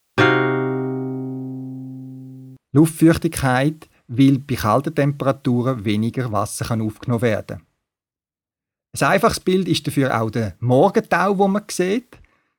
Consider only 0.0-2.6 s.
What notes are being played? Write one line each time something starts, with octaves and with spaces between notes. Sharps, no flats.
C3 D#4 F#4 F5